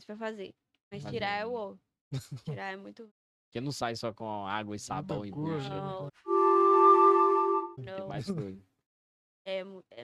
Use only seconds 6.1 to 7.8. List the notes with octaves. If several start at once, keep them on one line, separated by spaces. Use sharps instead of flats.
F4 G4 A5 D6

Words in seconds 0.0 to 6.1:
pra fazer. Mas tirar é é- o. Tirar é muito. Porque não sai só com água e sabão e bucha. Não,